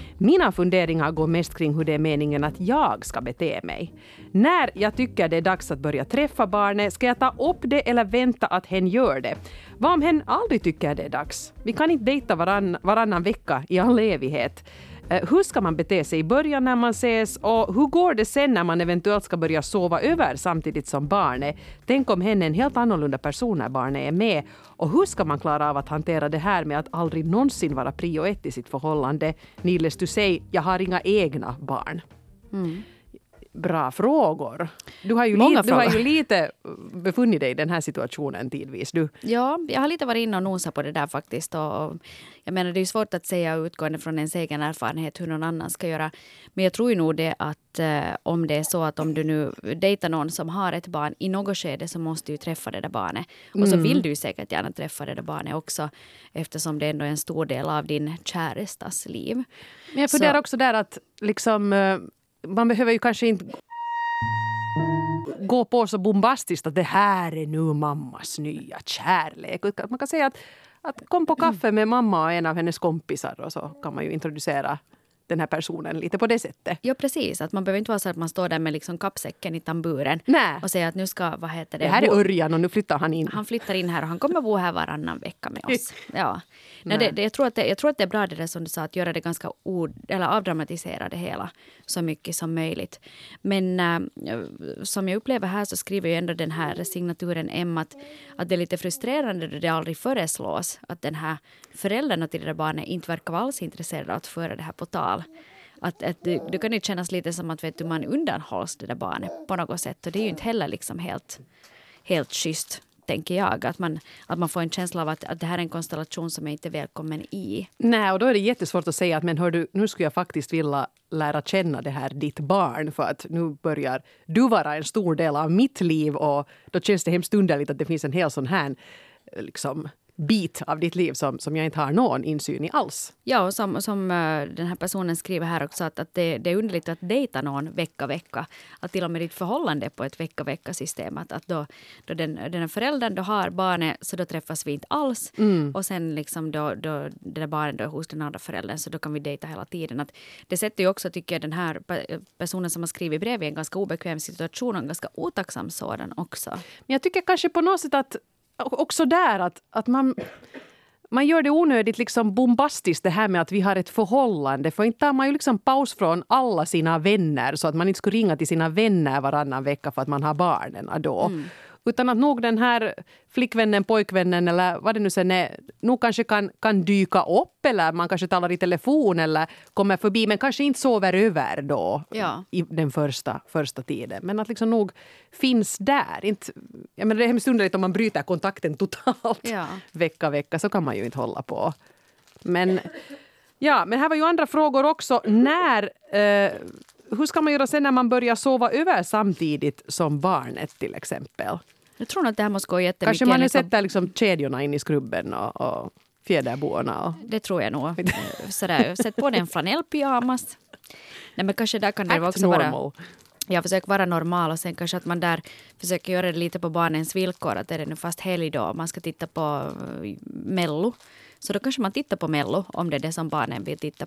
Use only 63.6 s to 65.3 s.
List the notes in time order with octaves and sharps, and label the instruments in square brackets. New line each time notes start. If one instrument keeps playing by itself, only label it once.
[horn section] A#5
[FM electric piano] A2
[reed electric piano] D#3 E4